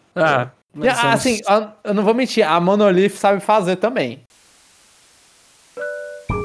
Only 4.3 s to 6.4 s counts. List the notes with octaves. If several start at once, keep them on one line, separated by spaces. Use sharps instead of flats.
B4 D5 F#6
D1 F#2 D#3 G#4 D6 D7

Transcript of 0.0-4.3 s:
Ah, assim, a- eu não vou mentir, a Monolith sabe fazer também.